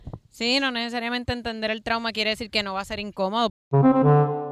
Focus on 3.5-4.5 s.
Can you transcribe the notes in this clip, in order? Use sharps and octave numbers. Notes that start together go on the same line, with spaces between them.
C#3
C4
C4
D3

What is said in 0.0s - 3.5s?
Sí, no necesariamente entender el trauma quiere decir que no va a ser incómodo.